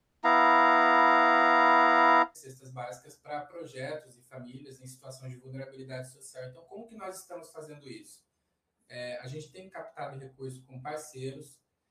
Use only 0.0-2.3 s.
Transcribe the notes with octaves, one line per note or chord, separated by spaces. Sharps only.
B3 E4 F5 A#5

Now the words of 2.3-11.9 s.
cestas básicas para projetos e famílias em situação de vulnerabilidade social. Então, como que nós estamos fazendo isso? É, a gente tem captado recursos com parceiros